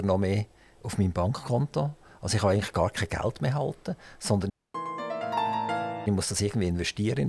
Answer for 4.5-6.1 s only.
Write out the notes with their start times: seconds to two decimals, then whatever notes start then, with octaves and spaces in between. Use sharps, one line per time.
4.74 E3 C6
4.86 C6
4.98 A#3 D5
5.10 E5
5.21 A2 F5
5.32 A#5
5.37 A5
5.45 A2
5.53 A#5
5.68 E3 F5